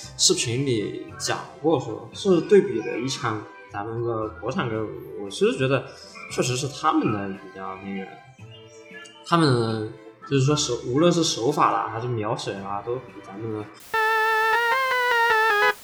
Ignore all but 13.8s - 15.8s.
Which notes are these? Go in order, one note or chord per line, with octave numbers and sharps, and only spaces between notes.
A4
A#4
C5
B4
A#4
A4
G#4
B4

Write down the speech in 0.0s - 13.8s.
视频里讲过说，是对比了一场咱们的国产歌舞，我其实觉得确实是他们的比较那个，他们的就是说手无论是手法啦还是瞄准啊，都比咱们的